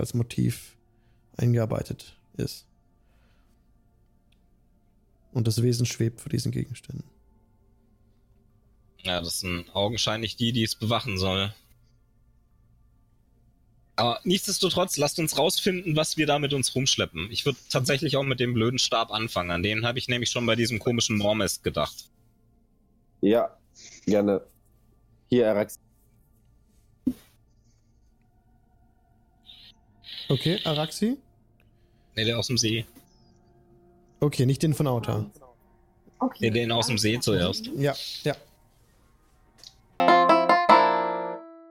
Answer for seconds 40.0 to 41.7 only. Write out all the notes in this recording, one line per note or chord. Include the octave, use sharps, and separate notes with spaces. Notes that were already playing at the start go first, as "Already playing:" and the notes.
Already playing: F3 C4
F4
E4
F4
F3 A#3 D4 E4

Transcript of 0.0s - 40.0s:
als Motiv eingearbeitet ist. Und das Wesen schwebt vor diesen Gegenständen. Ja, das sind augenscheinlich die, die es bewachen soll. Aber nichtsdestotrotz, lasst uns rausfinden, was wir da mit uns rumschleppen. Ich würde tatsächlich auch mit dem blöden Stab anfangen. An den habe ich nämlich schon bei diesem komischen Mormest gedacht. Ja, gerne. Hier, Arax. Okay, Araxi? Ne, der aus dem See. Okay, nicht den von Auta. Okay. Ne, den aus dem See zuerst. Ja, ja.